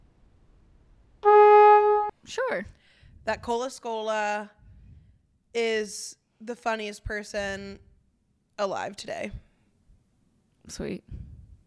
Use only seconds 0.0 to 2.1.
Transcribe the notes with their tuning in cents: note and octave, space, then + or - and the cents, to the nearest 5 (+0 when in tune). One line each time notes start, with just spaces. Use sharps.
G#4 +15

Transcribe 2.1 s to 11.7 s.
Sure. that Cole Escola is the funniest person alive today. Sweet.